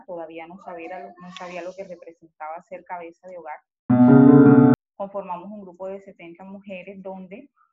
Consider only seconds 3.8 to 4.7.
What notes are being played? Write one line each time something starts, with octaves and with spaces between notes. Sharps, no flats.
B2
C#3
D3
B2